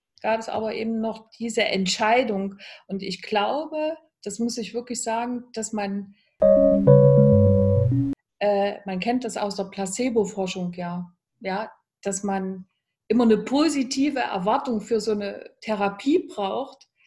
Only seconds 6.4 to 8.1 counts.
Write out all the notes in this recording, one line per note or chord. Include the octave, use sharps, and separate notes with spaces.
G3 C#5 D#5
C#4
G3
C#3 B4 C#5
C#3
G#3
G2
G3
G2
B2
C#4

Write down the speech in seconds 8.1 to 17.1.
äh, man kennt das aus der Placebo-Forschung ja, ja, dass man immer eine positive Erwartung für so eine Therapie braucht,